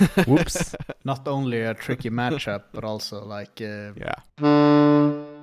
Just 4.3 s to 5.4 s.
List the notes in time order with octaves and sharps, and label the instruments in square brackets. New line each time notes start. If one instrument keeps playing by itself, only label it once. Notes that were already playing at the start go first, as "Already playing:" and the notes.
[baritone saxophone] D3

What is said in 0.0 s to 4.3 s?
Whoops. Not only a tricky matchup, but also like, uh, yeah.